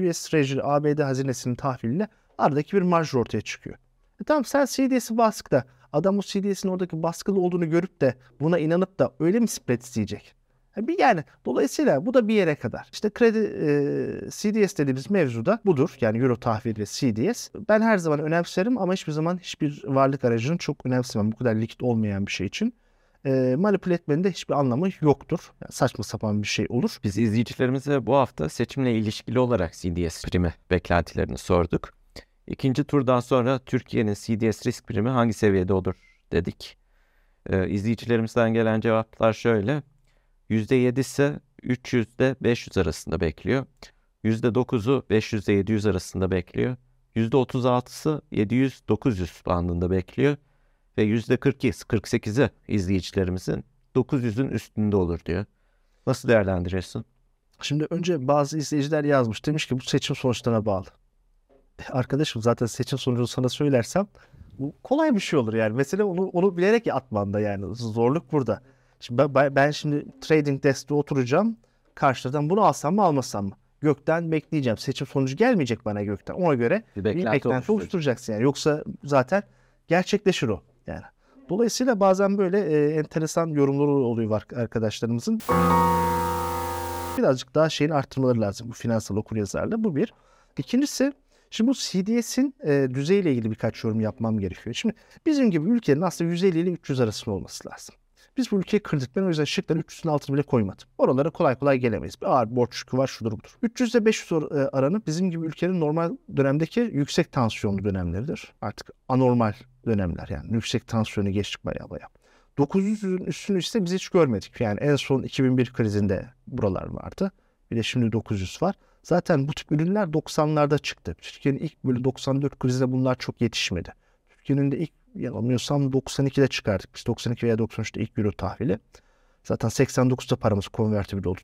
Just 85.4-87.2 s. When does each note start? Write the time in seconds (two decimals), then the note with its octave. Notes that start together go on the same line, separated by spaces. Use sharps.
85.48 F2 F3 B3 C#6
85.59 D#6
85.70 A#5 C#6